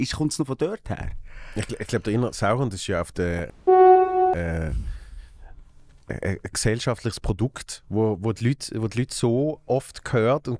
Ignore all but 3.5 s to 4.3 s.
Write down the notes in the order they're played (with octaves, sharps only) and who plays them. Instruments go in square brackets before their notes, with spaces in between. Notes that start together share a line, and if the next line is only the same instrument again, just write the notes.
[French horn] F#4
F#4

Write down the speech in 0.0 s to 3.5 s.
Ist- Kommt es noch von dort her? Ich, ich glaube, der innere Sauhund ist ja auf der.